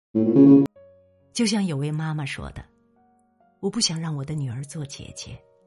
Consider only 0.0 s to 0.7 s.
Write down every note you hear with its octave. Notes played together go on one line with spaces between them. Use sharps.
A2
A#2
C#3
C#3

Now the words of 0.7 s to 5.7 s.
就像有位妈妈说的：“我不想让我的女儿做姐姐，